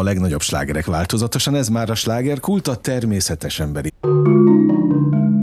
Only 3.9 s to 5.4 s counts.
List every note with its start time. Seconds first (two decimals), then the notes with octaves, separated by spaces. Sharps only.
4.03 D3 F#4
4.25 G#3 F4
4.47 C#4 D#4
4.69 F3 D4
4.91 D3
5.13 G#3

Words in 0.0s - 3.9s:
a legnagyobb slágerek változatosan, ez már a sláger kult, a természetes emberi